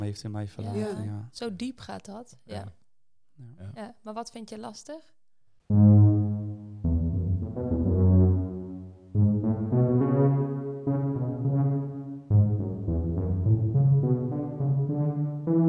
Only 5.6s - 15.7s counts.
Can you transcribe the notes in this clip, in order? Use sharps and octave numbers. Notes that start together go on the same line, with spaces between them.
G#2
E2
F#2
A2
B2
E2
F#2
G#2
A2
B2
B2
C#3
C#3
B2
C#3
G#2
F#2
E2
F#2
A2
C#3
B2
D3
C#3
D3
E3